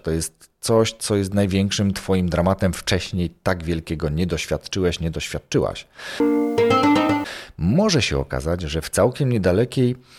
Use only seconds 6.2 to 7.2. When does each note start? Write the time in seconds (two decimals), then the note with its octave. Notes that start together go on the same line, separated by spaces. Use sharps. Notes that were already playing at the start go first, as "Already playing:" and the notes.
Already playing: A#3 D4
6.58 A#3
6.70 C4
6.83 D4
6.95 C4 D#4
7.09 D4